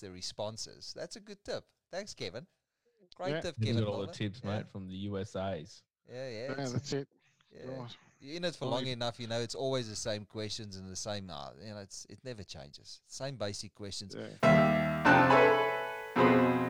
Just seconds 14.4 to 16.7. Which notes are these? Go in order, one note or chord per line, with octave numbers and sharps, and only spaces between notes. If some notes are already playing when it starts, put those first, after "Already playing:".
D#2 G3 E5
F2 C3 D4 G5 A5 F#6
A4 B4 C#5 E5 G#5 B5
F2 B2 G#4 C5 B5